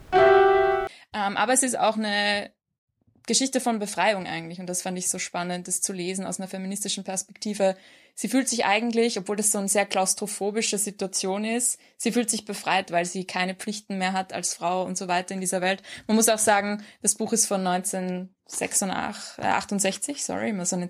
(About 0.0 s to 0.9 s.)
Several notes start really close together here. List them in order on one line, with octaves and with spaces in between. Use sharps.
F#4 G4 E5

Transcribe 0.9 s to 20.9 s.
Ähm, aber es ist auch eine Geschichte von Befreiung eigentlich. Und das fand ich so spannend, das zu lesen aus einer feministischen Perspektive. Sie fühlt sich eigentlich, obwohl das so eine sehr klaustrophobische Situation ist, sie fühlt sich befreit, weil sie keine Pflichten mehr hat als Frau und so weiter in dieser Welt. Man muss auch sagen, das Buch ist von 1968, äh, 68, sorry, immer so eine